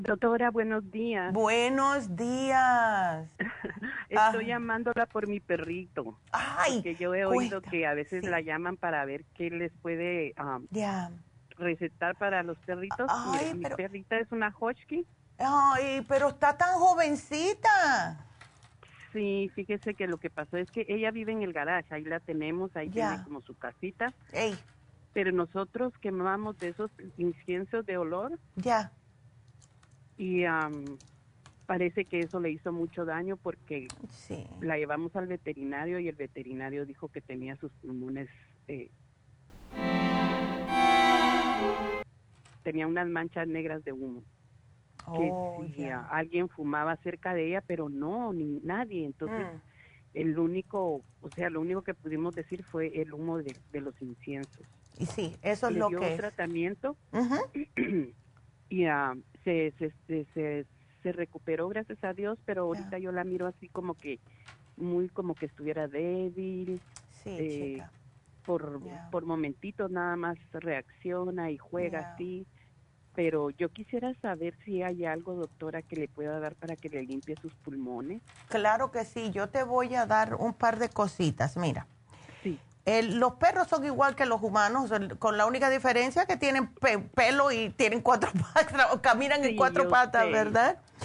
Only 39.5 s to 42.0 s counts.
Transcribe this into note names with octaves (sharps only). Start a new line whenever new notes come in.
F3 F#3 A3 C4 E4 G4
B3 E4 F4 C#5 F#5 G5
A3 G#4 C5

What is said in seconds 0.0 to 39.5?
Doctora, buenos días. Buenos días. Estoy ah. llamándola por mi perrito. Ay. Porque yo he oído que a veces la llaman para ver qué les puede um, recetar para los perritos. Ay, mi, perrita es una Husky. Ay, pero está tan jovencita. Sí, fíjese que lo que pasó es que ella vive en el garage, ahí la tenemos, ahí tiene como su casita. pero nosotros quemamos de esos inciensos de olor. Ya. Y parece que eso le hizo mucho daño porque la llevamos al veterinario y el veterinario dijo que tenía sus pulmones, eh,